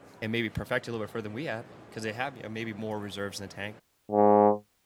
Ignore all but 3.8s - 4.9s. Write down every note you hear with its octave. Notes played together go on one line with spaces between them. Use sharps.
G#2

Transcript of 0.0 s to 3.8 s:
and maybe perfected a little bit further than we have because they have you know, maybe more reserves in the tank.